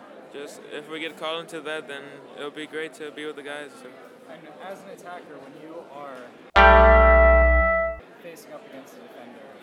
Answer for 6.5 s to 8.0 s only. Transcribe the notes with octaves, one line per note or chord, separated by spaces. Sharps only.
B1 G3 A3 G4 E5